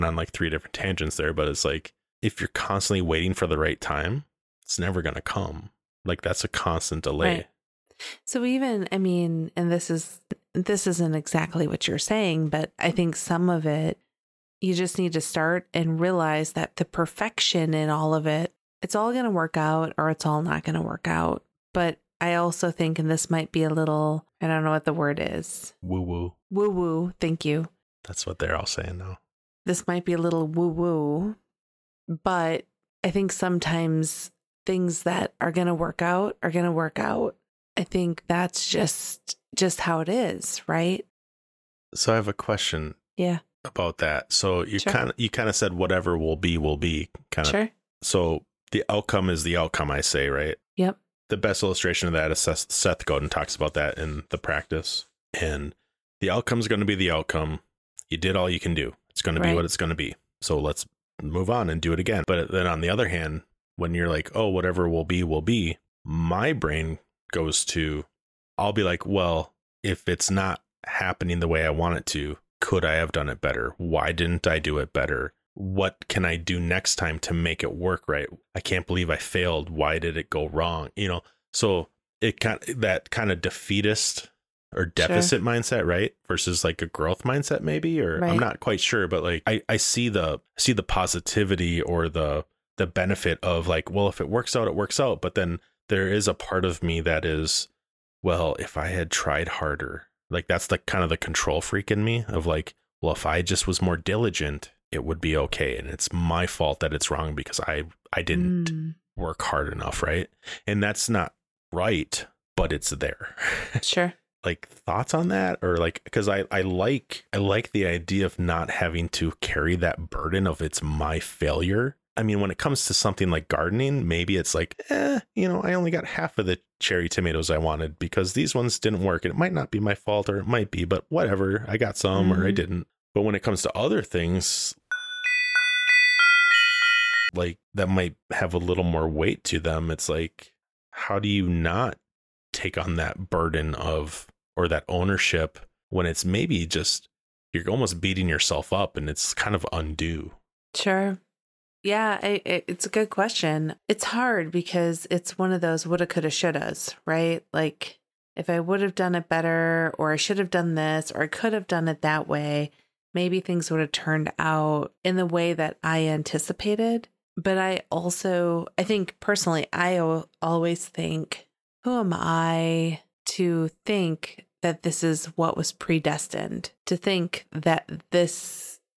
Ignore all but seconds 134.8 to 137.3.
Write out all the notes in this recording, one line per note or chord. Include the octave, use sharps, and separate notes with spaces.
F#6
B6 D#7
F#6
B6 D#7
F6
A#6 D#7 F#7
F6
A#6